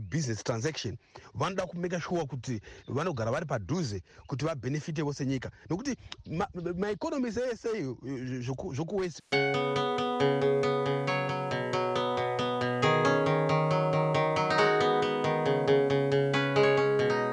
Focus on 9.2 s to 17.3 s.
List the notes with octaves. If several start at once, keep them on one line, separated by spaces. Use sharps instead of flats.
C#3 F#5
B3
B3
B3
C#3
C#3
B3
C#3
F#3 C#5
F#3
B2
F#3
B3
B2
B3
B2
D#3 G#4
C#4
D#3
D#3
F#3
D#3
D#3
F#3
D#4
G#3 F#4
B3
B3
D#3
C#3
C#3
C#3
C#3
C#4 B4
G#3
C#5
C#4
B2
D#4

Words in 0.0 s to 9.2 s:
business transaction. Vanoda kumeka sure kuti vanogara vari padhuze kuti vabhenefitewo senyika nokuti maeconomies ese zvokuwest